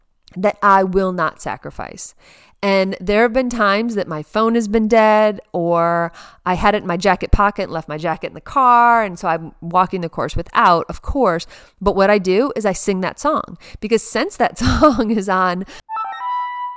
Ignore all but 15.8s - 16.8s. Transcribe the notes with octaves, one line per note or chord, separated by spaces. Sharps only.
A5
E6
G5
A#6
B5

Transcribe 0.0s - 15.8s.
that I will not sacrifice. And there have been times that my phone has been dead, or I had it in my jacket pocket left my jacket in the car. And so I'm walking the course without, of course. But what I do is I sing that song because since that song is on